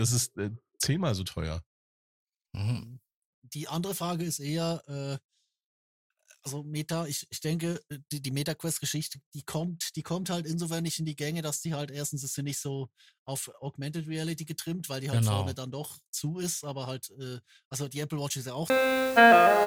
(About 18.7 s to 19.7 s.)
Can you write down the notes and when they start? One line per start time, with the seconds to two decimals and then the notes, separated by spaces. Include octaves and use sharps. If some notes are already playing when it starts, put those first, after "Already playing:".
Already playing: C4
19.17 A#3
19.32 F3
19.47 G#3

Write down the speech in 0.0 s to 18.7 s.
Das ist äh, zehnmal so teuer. Mhm. Die andere Frage ist eher, äh, also Meta, ich, ich denke, die, die MetaQuest-Geschichte, die kommt, die kommt halt insofern nicht in die Gänge, dass die halt erstens ist sie nicht so auf Augmented Reality getrimmt, weil die halt Genau. vorne dann doch zu ist, aber halt, äh, also die Apple Watch ist ja auch